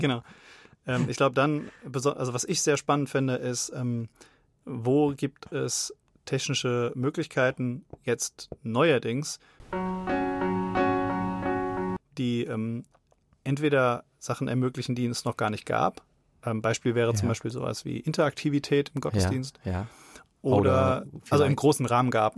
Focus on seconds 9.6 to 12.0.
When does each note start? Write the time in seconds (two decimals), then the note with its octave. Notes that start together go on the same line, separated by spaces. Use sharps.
9.73 F#3
10.07 C#4 F#4
10.41 F#3
10.75 C#4 F#4
11.10 F#3
11.42 C#4 F#4
11.77 F#3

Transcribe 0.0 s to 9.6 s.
Genau. Ähm, ich glaube dann, also was ich sehr spannend finde, ist, ähm, wo gibt es technische Möglichkeiten jetzt neuerdings,